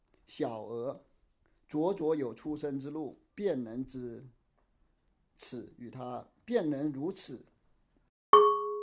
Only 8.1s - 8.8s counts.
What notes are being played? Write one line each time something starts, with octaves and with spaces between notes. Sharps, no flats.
G#4 C#6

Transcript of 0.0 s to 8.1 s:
小额，灼灼有出生之路，便能知此与他，便能如此